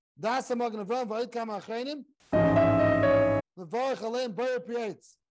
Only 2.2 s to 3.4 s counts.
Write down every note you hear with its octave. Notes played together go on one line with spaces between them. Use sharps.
A1 G#2 F3 D#5
E5
D#5
C#5